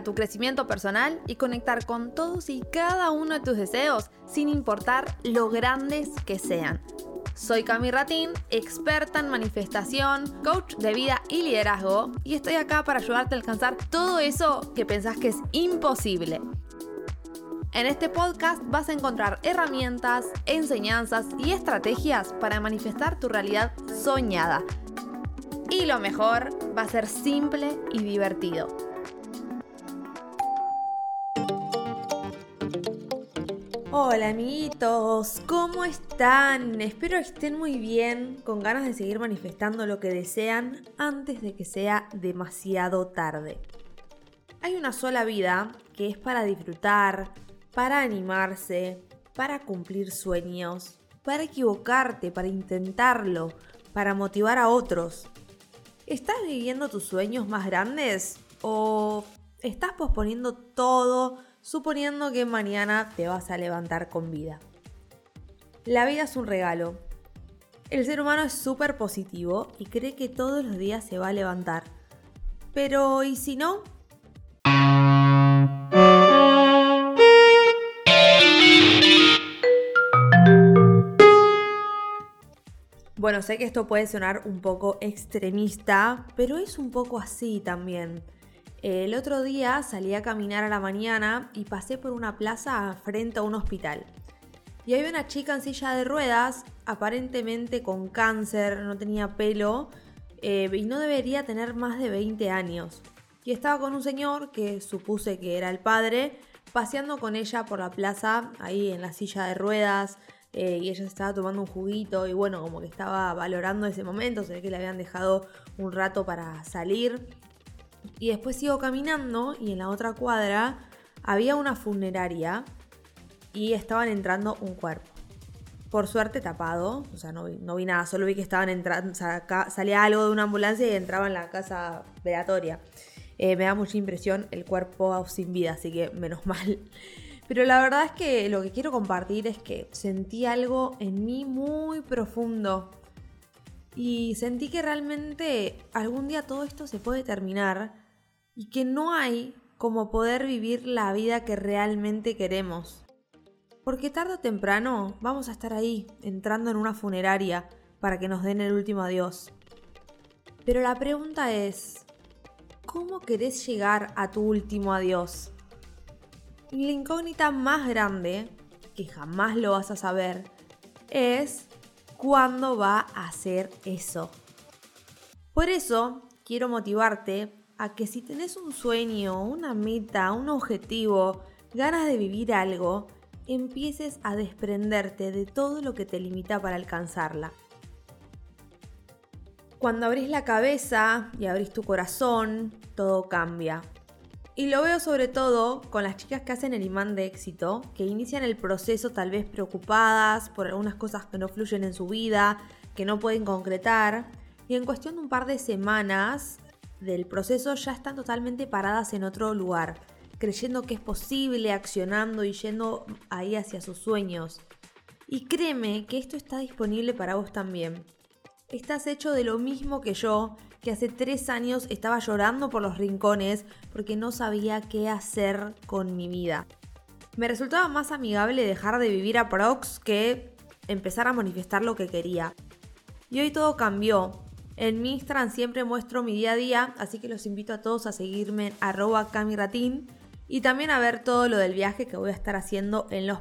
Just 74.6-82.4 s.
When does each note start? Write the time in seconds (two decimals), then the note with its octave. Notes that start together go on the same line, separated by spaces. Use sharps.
74.66 C#3
75.94 F#3 D5
76.31 C#4
77.18 A#4
78.07 F3 F4 C#5 D5 E5
78.40 D4 D#4 F4
78.60 A4 F#5
78.80 B1 G#2
79.02 D5 B5
79.17 G#4 A#4
79.63 B4
79.96 F6
80.13 B2
80.32 F3
80.46 G4
80.76 A#2
81.20 G#4